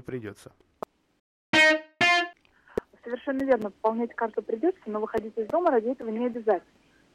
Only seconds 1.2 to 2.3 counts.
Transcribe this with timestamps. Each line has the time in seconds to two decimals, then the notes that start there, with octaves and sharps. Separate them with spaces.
1.54 D#4
2.01 F4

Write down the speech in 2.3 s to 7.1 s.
Совершенно верно, пополнять карту придется, но выходить из дома ради этого не обязательно.